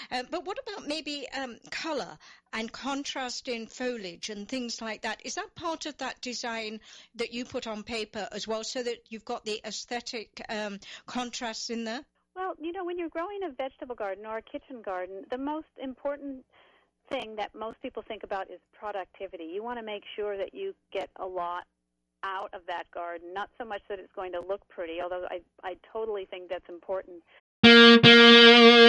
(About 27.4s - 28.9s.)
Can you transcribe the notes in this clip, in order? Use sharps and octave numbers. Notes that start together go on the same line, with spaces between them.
A#3
A#3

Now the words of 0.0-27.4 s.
Uh, but what about maybe um, colour and contrast in foliage and things like that? Is that part of that design that you put on paper as well, so that you've got the aesthetic um, contrasts in there? Well, you know, when you're growing a vegetable garden or a kitchen garden, the most important thing that most people think about is productivity. You want to make sure that you get a lot out of that garden, not so much that it's going to look pretty, although I, I totally think that's important,